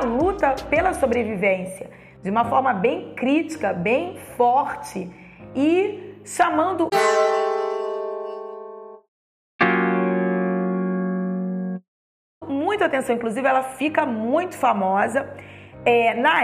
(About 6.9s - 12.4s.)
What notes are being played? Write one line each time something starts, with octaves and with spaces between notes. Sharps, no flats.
G#3 A3 G4
F#3 A#3 C#4 F4 G4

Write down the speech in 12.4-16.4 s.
muita atenção. Inclusive, ela fica muito famosa é, na